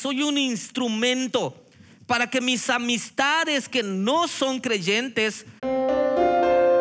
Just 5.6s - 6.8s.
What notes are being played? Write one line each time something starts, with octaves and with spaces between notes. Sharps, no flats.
C4
D4
F4
C5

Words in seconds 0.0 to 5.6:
soy un instrumento para que mis amistades que no son creyentes